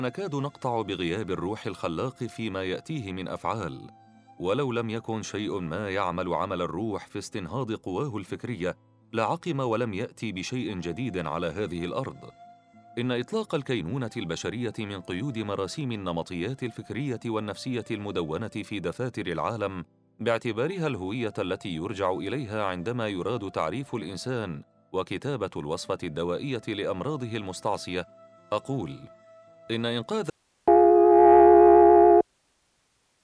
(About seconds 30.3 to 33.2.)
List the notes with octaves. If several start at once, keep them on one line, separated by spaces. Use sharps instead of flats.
F4 G#4